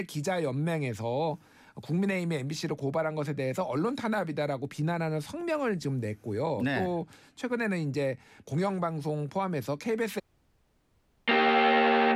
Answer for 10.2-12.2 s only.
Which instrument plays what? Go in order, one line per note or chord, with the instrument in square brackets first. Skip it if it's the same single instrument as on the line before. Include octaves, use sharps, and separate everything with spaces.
[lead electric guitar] A#3 G4